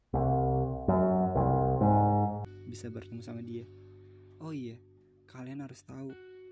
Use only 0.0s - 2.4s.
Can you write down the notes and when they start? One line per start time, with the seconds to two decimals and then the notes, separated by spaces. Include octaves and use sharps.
0.13 C2
0.88 F#2
1.35 C2
1.81 G#2